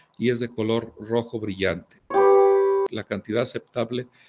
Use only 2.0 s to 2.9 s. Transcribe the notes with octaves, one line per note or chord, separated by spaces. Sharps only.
G4 B4 C#5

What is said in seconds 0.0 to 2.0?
y es de color rojo brillante.